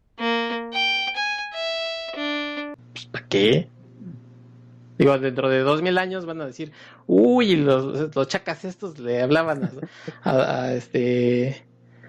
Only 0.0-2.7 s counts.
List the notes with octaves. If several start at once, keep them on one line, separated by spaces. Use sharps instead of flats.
A#3
G5
G#5
E5
D4